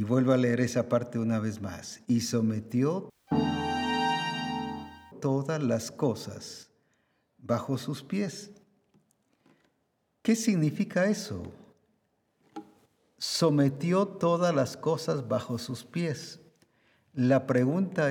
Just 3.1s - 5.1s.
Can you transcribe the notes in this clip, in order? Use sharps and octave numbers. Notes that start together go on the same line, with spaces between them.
E2 D3 A3 G5 A#5